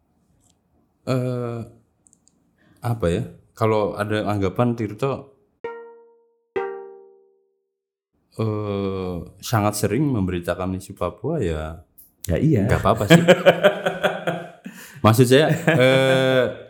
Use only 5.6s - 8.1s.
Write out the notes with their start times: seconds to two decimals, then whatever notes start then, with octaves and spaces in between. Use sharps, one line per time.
5.64 A#4
6.56 G4 A#4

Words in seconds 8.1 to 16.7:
eh sangat sering memberitakan isu Papua ya Ya iya. nggak apa-apa sih. Maksud saya eh